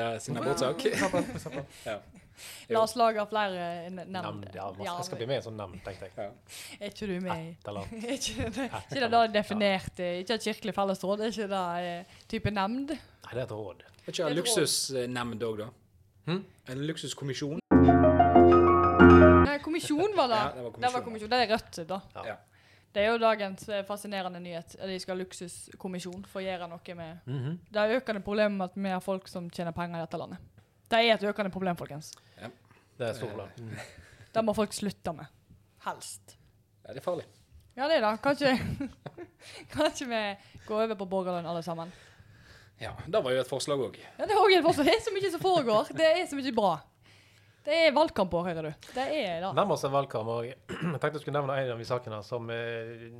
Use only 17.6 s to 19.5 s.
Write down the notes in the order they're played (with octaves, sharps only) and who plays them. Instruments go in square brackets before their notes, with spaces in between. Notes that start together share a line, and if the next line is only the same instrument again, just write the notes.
[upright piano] F2 C#3 F3
F5
D#5
F5
F2 F3 F5
D#6
C#6
D#6
F2 F3 F6
D#6
D#5